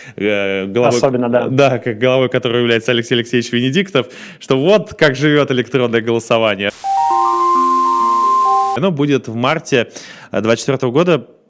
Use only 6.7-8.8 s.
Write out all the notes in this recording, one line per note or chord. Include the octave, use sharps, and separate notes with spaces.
G5
A#5
F4 C6
D6
F4
C6
C4 D6
C6
F4
A#5
A#3 C6
G4 C6
G4 G5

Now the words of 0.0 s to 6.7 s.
э, головой, Особенно, да. Да, как головой, которой является Алексей Алексеевич Венедиктов, что вот как живет электронное голосование.